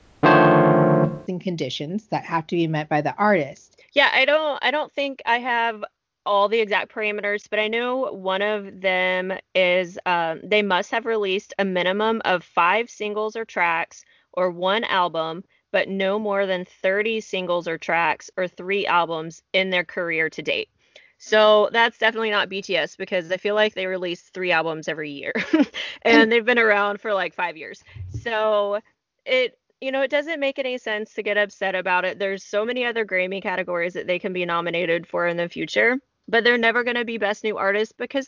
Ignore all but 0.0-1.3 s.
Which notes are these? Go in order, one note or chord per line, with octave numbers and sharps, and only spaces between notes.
D3 D#3 F3 A3 C5 C#5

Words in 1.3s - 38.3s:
and conditions that have to be met by the artist. Yeah, I don't I don't think I have all the exact parameters, but I know one of them is um, they must have released a minimum of five singles or tracks or one album, but no more than 30 singles or tracks or three albums in their career to date. So that's definitely not BTS because I feel like they release three albums every year and they've been around for like five years. So it, you know, it doesn't make any sense to get upset about it. There's so many other Grammy categories that they can be nominated for in the future, but they're never going to be Best New Artist because